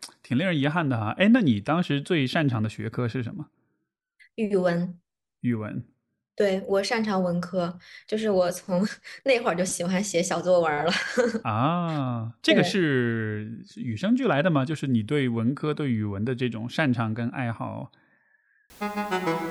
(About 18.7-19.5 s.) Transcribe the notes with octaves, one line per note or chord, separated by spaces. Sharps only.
G#3
G#3
F#3
E3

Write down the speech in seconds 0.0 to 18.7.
挺令人遗憾的哈。哎，那你当时最擅长的学科是什么？语文，语文。对，我擅长文科，就是我从那会儿就喜欢写小作文了。啊，这个对是与生俱来的吗？就是你对文科、对语文的这种擅长跟爱好？